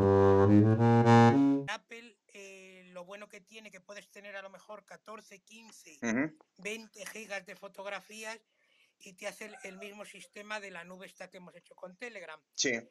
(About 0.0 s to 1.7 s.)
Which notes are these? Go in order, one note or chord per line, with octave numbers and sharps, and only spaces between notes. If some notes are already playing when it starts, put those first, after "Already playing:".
Already playing: G2
G#2
A2
A#2
A#2
C#3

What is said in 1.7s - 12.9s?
Apple, eh, lo bueno que tiene, que puedes tener a lo mejor 14, 15, 20 gigas de fotografías y te hace el, mismo sistema de la nube esta que hemos hecho con Telegram. Sí.